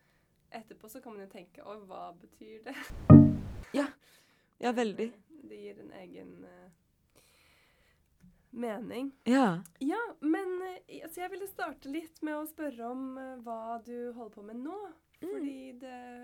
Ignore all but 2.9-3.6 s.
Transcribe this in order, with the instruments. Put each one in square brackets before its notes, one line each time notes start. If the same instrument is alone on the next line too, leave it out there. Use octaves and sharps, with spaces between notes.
[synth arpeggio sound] G2 D3 G3 A#3 D4 D#5